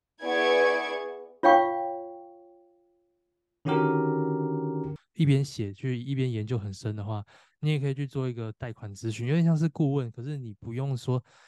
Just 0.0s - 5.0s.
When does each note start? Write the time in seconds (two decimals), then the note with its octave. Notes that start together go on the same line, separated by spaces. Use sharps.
0.24 B3 E4 G#4 D5 C#6 G#6
1.43 F4 C#5 F5 G5 C#6
3.65 D3 D#3 C#4 F#4 G4 A#4